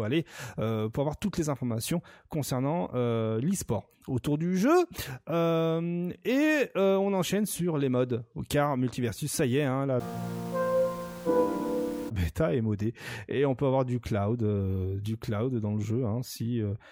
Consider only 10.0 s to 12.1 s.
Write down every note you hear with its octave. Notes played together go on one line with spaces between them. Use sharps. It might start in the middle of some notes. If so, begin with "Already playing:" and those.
Already playing: A#2 F3 A#3
C5
E3 G3 A#3 D4 B4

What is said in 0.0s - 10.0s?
aller euh, pour avoir toutes les informations concernant euh, l'e-sport autour du jeu. Euh, et euh, on enchaîne sur les modes, car multiversus, ça y est, hein, la